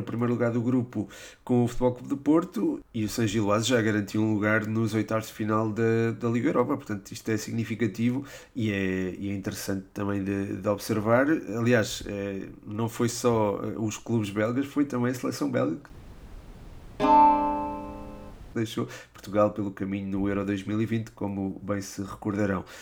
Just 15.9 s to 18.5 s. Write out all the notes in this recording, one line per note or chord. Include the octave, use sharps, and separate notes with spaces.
G#3 C4 D4